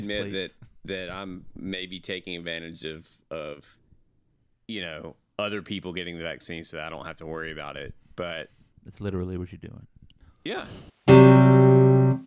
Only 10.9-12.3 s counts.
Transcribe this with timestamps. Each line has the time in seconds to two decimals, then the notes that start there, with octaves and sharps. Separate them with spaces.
11.08 C3 F#3 G3